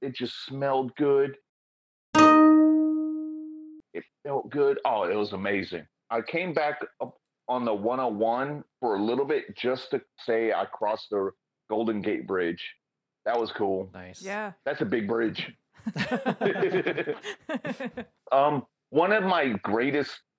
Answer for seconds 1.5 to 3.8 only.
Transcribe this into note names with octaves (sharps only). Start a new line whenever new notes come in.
D#4 D#5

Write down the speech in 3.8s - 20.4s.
it felt good oh it was amazing i came back up on the 101 for a little bit just to say I crossed the Golden Gate Bridge. That was cool. Nice. Yeah. That's a big bridge. um, one of my greatest,